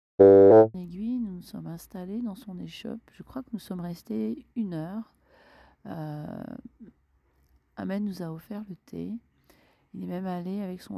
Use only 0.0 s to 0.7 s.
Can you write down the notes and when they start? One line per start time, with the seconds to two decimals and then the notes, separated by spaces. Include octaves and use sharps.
0.20 G2
0.51 A2